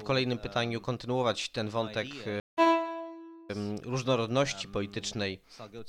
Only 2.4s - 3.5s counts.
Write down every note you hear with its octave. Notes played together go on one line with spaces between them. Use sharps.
E4